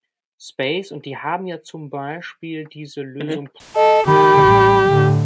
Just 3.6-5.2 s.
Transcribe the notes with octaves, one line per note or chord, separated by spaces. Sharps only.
A4 D#5
D#3 G4 B5
A1 G3
A2 D3